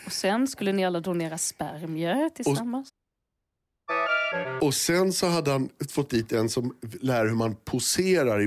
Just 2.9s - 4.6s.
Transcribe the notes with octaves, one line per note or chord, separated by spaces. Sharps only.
E3 C#5 E5 A5 D6 D#6
D#5 E5 D6 F6
G2 F3 D4 C#5
C3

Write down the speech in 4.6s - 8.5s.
Och, och sen så hade han fått dit en som lär hur man poserar i